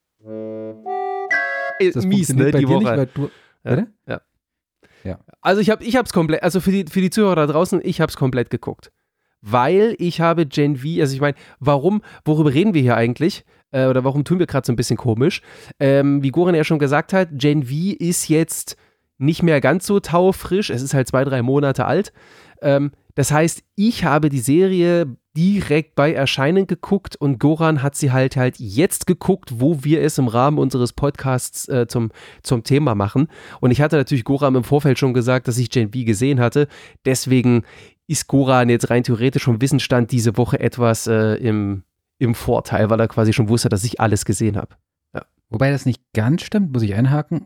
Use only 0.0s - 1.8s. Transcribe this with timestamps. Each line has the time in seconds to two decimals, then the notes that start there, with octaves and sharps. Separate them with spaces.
0.21 A2
0.86 G4 F#5
1.31 C#5 E5 F5 G6 G#6 B6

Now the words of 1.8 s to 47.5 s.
Das mies, ne, die nicht, Woche. weil du, Ja. Ja. Ja. Also ich habe ich hab's komplett, also für die, für die Zuhörer da draußen, ich habe es komplett geguckt. Weil ich habe Gen V, also ich meine, warum, worüber reden wir hier eigentlich? Äh, oder warum tun wir gerade so ein bisschen komisch? Ähm, wie Goran ja schon gesagt hat, Gen V ist jetzt nicht mehr ganz so taufrisch. Es ist halt zwei, drei Monate alt. Ähm, das heißt, ich habe die Serie direkt bei Erscheinen geguckt und Goran hat sie halt halt jetzt geguckt, wo wir es im Rahmen unseres Podcasts äh, zum, zum Thema machen. Und ich hatte natürlich Goran im Vorfeld schon gesagt, dass ich Gen V gesehen hatte. Deswegen ist Goran jetzt rein theoretisch vom Wissensstand diese Woche etwas äh, im, im Vorteil, weil er quasi schon wusste, dass ich alles gesehen habe. Wobei das nicht ganz stimmt, muss ich einhaken.